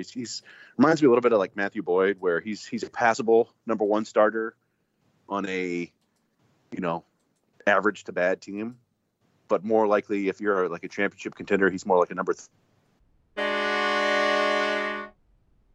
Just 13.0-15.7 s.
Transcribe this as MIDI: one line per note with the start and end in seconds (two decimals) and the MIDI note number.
13.38 15.03 56
13.38 15.03 62
13.38 15.03 66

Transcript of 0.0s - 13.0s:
He's, he's reminds me a little bit of like Matthew Boyd, where he's he's a passable number one starter on a, you know, average to bad team, but more likely if you're like a championship contender, he's more like a number th-